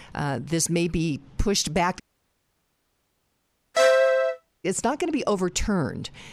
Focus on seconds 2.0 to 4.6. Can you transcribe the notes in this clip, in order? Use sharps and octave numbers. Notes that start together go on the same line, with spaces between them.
C5 E5